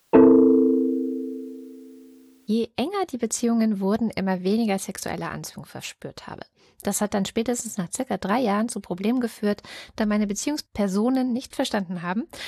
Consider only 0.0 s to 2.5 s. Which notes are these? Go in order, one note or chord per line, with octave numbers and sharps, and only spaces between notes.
C4 E4 A4 A#4